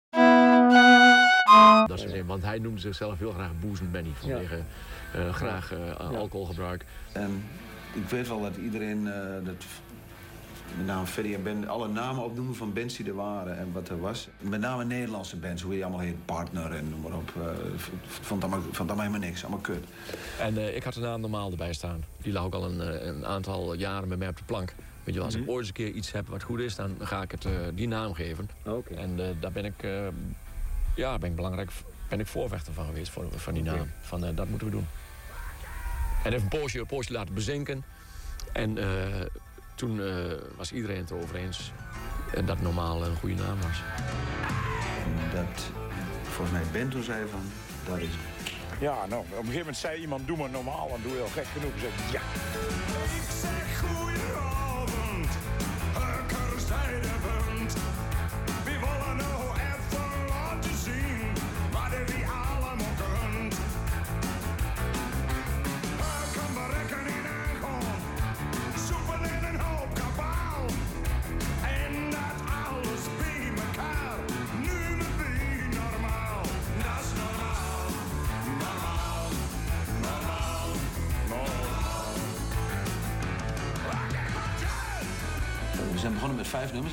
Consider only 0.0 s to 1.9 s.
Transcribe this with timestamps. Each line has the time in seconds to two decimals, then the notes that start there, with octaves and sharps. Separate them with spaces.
0.15 B3 E4
0.72 F#5
1.48 A3 C6 D#6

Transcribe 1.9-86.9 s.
Dat soort ja, ja. dingen. Want hij noemde zichzelf heel graag Boes en Benny, vanwege eh, graag eh, alcoholgebruik. En ik weet wel dat iedereen, eh, dat, met name Ferry en Ben, alle namen opnoemen van bands die er waren en wat er was. Met name Nederlandse bands, hoe je allemaal heet, Partner en noem maar op. v- vond allemaal, vond allemaal helemaal niks, allemaal kut. En eh, ik had de naam normaal erbij staan. Die lag ook al een, eh, een aantal jaren met mij op de plank. Weet je wel, als ik ooit eens een keer iets heb wat goed is, dan ga ik het eh, die naam geven. Oké. En daar ben ik, ja, ben ik belangrijk, ben ik voorvechter van geweest, voor, van die naam. Van dat moeten we doen. En even een poosje, een poosje laten bezinken. En toen eh, was iedereen het erover eens eh, dat normaal een goede naam was. En dat, volgens mij Ben toen zei van, dat is het. Ja, nou, op een gegeven moment zei iemand, doe maar normaal. En doe je al gek genoeg. En zei ik, ja. Ik zeg goedenavond, zijn begonnen met vijf nummers.